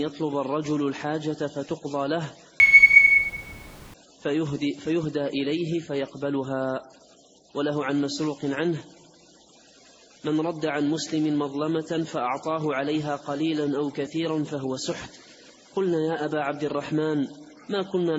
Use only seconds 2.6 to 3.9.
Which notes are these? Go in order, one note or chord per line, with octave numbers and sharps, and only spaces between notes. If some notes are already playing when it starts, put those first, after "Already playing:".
Already playing: C#7